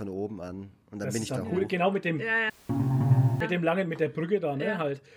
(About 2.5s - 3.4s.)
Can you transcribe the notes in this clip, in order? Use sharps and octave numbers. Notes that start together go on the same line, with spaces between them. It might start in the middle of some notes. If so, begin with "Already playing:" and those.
A#2 C#3
C3
C3
A#2 C#3
C3